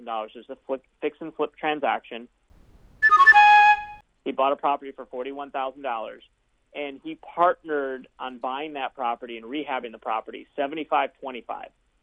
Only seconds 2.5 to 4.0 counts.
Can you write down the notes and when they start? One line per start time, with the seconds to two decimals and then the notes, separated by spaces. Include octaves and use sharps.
3.03 A6
3.11 D#6
3.18 C#6
3.26 A6
3.34 G#5